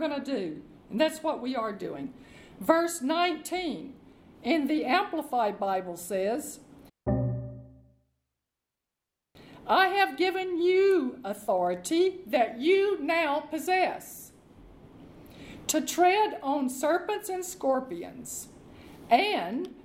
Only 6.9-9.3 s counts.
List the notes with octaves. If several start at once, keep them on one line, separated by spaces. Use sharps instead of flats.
C#2 B2 G3 C4 D5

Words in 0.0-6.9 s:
going to do. And that's what we are doing. Verse 19 in the Amplified Bible says,